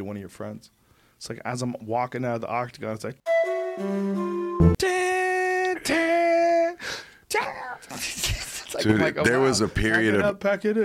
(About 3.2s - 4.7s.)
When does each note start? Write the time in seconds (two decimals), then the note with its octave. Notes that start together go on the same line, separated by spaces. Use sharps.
3.26 E5
3.45 F#4
3.79 G3
4.15 F4
4.60 E2 A4